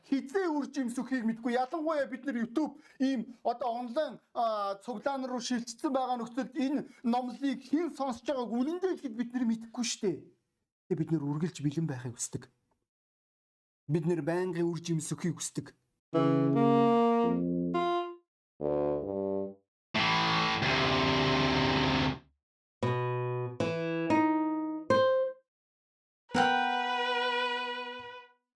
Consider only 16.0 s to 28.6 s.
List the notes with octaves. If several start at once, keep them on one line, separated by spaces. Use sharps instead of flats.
C#3 E3
A#3
F2
F4
D2
G2
A2 E3
D2 C3
B2
E3
D#4
C5
B3 A#4 B4 F#5 G5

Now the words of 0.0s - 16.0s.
Хизээ үрж имсөхийг мэдгүй. Ялангуяа бид нэр YouTube ийм одоо онлайн цуглаан руу шилжчихсэн байгаа нөхцөлд энэ номлыг хэн сонсож байгааг үнэндээ ихэд бид нэр мэдэхгүй шүү дээ. Тэгээ бид нэр үргэлж бэлэн байхыг хүсдэг. Бид нэр байнгын үрж имсөхийг хүсдэг.